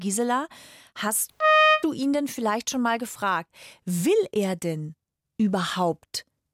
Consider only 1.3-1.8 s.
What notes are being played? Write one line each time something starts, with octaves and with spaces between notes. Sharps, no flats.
D#5